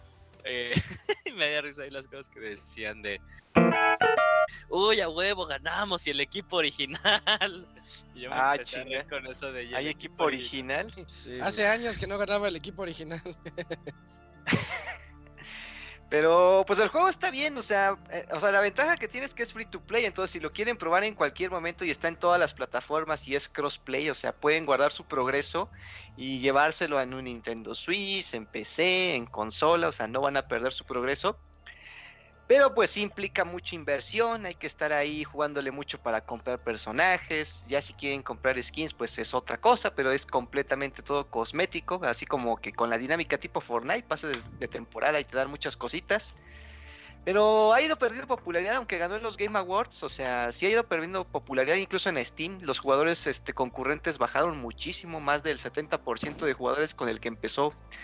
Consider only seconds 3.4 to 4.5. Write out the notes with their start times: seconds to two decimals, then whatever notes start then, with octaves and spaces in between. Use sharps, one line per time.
3.57 E3 F3 A#3
3.71 E4 A4 F#5 G#5
4.01 A4 A#4 F#5
4.17 D#5 F5 D6 F6